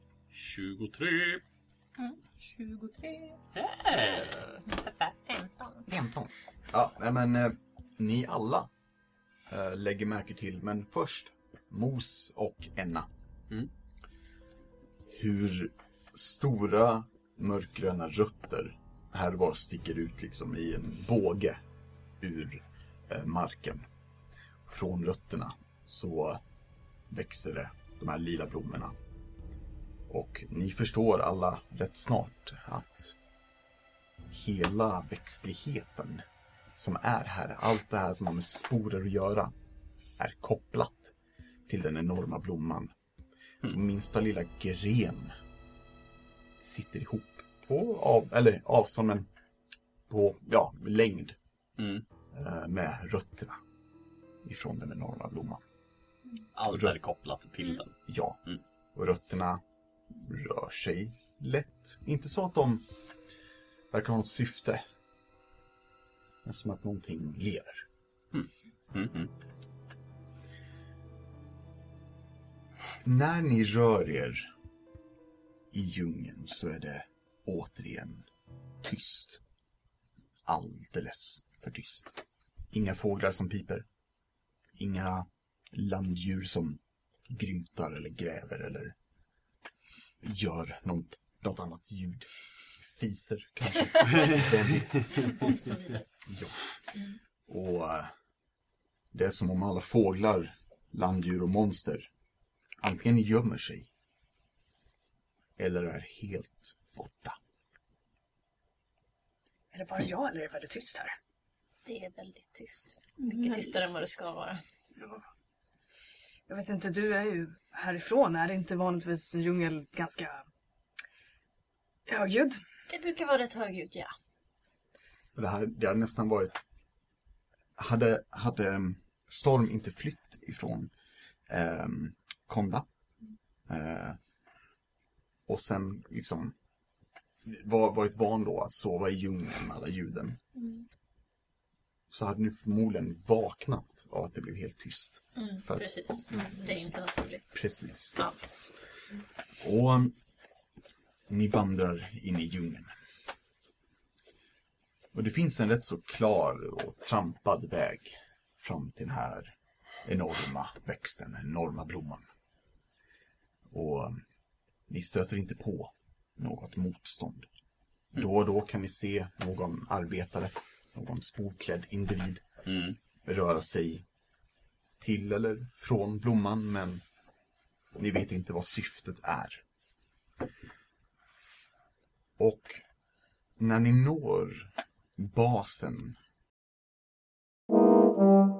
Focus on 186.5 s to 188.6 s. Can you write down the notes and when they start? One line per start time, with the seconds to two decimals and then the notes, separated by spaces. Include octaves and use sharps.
187.71 G#3 A#3 B3 D#4 E4
188.16 G3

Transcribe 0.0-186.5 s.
23! 23. Hey. 15. 15. Ja, nej men eh, ni alla eh, lägger märke till, men först Mos och Enna. Mm. Hur stora mörkgröna rötter här och var sticker ut liksom i en båge ur eh, marken. Från rötterna så växer det de här lila blommorna. Och ni förstår alla rätt snart att hela växtligheten som är här, allt det här som har med sporer att göra, är kopplat till den enorma blomman. Och minsta lilla gren sitter ihop på av, eller avstånd, men på ja, längd Mm. eh, med rötterna ifrån den enorma blomman. Allt är kopplat till den. Ja, Mm. och rötterna rör sig lätt. Inte så att de verkar ha något syfte. Men som att någonting lever. Mm, mm. När ni rör er i djungeln så är det återigen tyst. Alldeles för tyst. Inga fåglar som piper. Inga landdjur som grymtar eller gräver eller gör något, något annat ljud. Fiser kanske. Och så vidare. Ja. Och eh, det är som om alla fåglar, landdjur och monster antingen gömmer sig eller är helt borta. Är det bara jag eller är det väldigt tyst här? Det är väldigt tyst. Mycket tystare än vad det ska vara. Ja. Jag vet inte, du är ju härifrån. Är det inte vanligtvis en djungel ganska högljudd? Det brukar vara rätt högljutt, ja. Det, här, det hade nästan varit... Hade, hade em, Storm inte flytt ifrån um, Konda eh, och sen liksom var, varit van då att sova i djungeln med alla ljuden så hade ni förmodligen vaknat av att det blev helt tyst. Mm, För precis. Det är inte naturligt Precis. alls. Och um, ni vandrar in i djungeln. Och det finns en rätt så klar och trampad väg fram till den här enorma växten, den enorma blomman. Och um, ni stöter inte på något motstånd. Då och då kan ni se någon arbetare, någon sporklädd individ Mm. röra sig till eller från blomman, men ni vet inte vad syftet är. Och när ni når basen